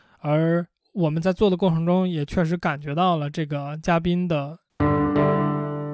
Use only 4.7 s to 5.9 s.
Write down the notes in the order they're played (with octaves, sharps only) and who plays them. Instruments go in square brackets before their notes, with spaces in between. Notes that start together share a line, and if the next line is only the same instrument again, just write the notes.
[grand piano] G2 [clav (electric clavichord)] D3
[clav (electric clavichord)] D3 [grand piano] G3 E4 G4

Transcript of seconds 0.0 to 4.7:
而我们在做的过程中，也确实感觉到了这个嘉宾的。